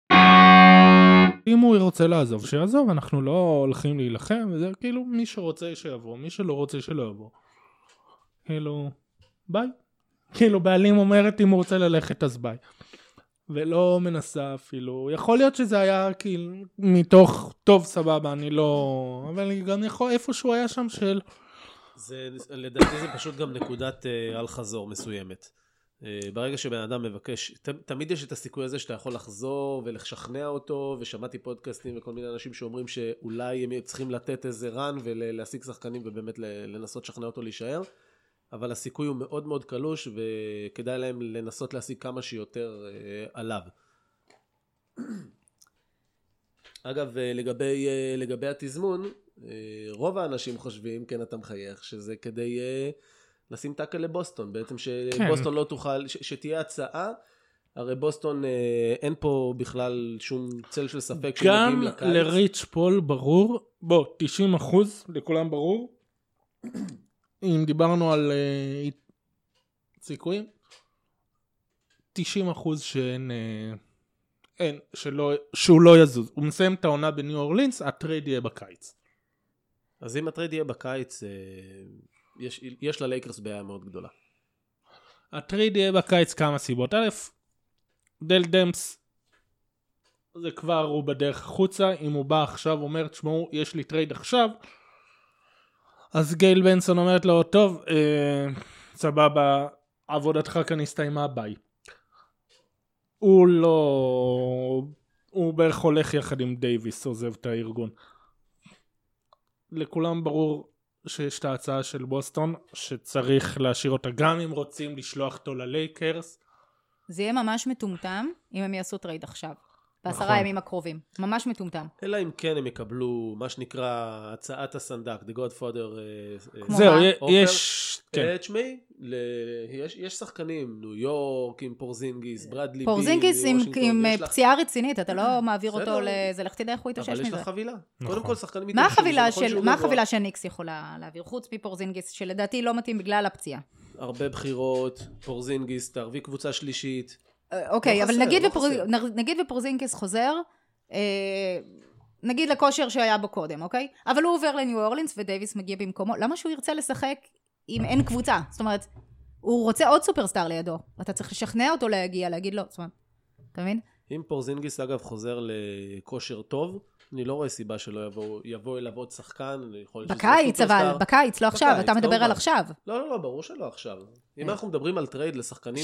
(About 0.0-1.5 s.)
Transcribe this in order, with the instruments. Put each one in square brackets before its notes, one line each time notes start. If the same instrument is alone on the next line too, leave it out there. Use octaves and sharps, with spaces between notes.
[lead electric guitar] F#2 F#4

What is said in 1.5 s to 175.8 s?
אם הוא רוצה לעזוב, שיעזוב, אנחנו לא הולכים להילחם, וזה כאילו מי שרוצה שיבוא, מי שלא רוצה שלא יבוא. כאילו, ביי. כאילו בעלים אומרת אם הוא רוצה ללכת אז ביי. ולא מנסה אפילו, יכול להיות שזה היה כאילו מתוך טוב סבבה אני לא, אבל גם יכול איפשהו היה שם של זה, לדעתי זה פשוט גם נקודת אה, אל חזור מסוימת. אה, ברגע שבן אדם מבקש, ת, תמיד יש את הסיכוי הזה שאתה יכול לחזור ולשכנע אותו, ושמעתי פודקאסטים וכל מיני אנשים שאומרים שאולי הם צריכים לתת איזה רן ולהשיג שחקנים ובאמת לנסות לשכנע אותו להישאר, אבל הסיכוי הוא מאוד מאוד קלוש וכדאי להם לנסות להשיג כמה שיותר אה, עליו. אגב, אה, לגבי, אה, לגבי התזמון, אה, רוב האנשים חושבים, כן אתה מחייך, שזה כדי אה, לשים טאקל לבוסטון, בעצם שבוסטון כן. לא תוכל, ש, שתהיה הצעה, הרי בוסטון אה, אין פה בכלל שום צל של ספק גם לריץ' פול ברור, בוא, 90 אחוז, לכולם ברור, אם דיברנו על אה, סיכויים, 90 אחוז שאין, אה, אין, שלא, שהוא לא יזוז. הוא מסיים את העונה בניו אורלינס, הטרייד יהיה בקיץ. אז אם הטרייד יהיה בקיץ, אה, יש, יש ללייקרס בעיה מאוד גדולה. הטרייד יהיה בקיץ כמה סיבות. א', דל דמפס זה כבר הוא בדרך החוצה, אם הוא בא עכשיו ואומר, תשמעו, יש לי טרייד עכשיו, אז גייל בנסון אומרת לו, טוב, אה, סבבה, עבודתך כאן הסתיימה, ביי. הוא לא... הוא בערך הולך יחד עם דייוויס, עוזב את הארגון. לכולם ברור שיש את ההצעה של בוסטון, שצריך להשאיר אותה גם אם רוצים לשלוח אותו ללייקרס. זה יהיה ממש מטומטם אם הם יעשו טרייד עכשיו. בעשרה נכון. ימים הקרובים. ממש מטומטם. אלא אם כן הם יקבלו מה שנקרא הצעת הסנדק, The Godfather. אה, זהו, יש... כן. תשמעי, יש, יש שחקנים, ניו יורק עם פורזינגיס, ברדלי פורזינגיס עם, עם לך... פציעה רצינית, אתה לא מעביר אותו לזה, לך תדע איך הוא יתאושש מזה. אבל יש לך חבילה. נכון. קודם כל שחקנים מה החבילה של, מה החבילה שניקס יכולה להעביר, חוץ מפורזינגיס, שלדעתי לא מתאים בגלל הפציעה? הרבה בחירות, פורזינגיס, תערבי קבוצה שלישית. אה, אוקיי, לא אבל חסר, נגיד, לא ופור... נגיד ופורזינגיס חוזר, אה, נגיד לכושר שהיה בו קודם, אוקיי? אבל הוא עובר לניו אורלינס ודייוויס מגיע במקומו, למה שהוא ירצה לשחק אם אין קבוצה? זאת אומרת, הוא רוצה עוד סופרסטאר לידו, אתה צריך לשכנע אותו להגיע, להגיד לו, זאת אומרת, אתה מבין? אם פורזינגיס אגב חוזר לכושר טוב, אני לא רואה סיבה שלא יבוא, יבוא אליו עוד שחקן, יכול להיות שזה בקיץ, אבל. בקיץ, לא עכשיו, אתה מדבר כמובן. על עכשיו. לא, לא, לא, ברור שלא עכשיו. אם אה. אנחנו מדברים על טרייד לשחקנים,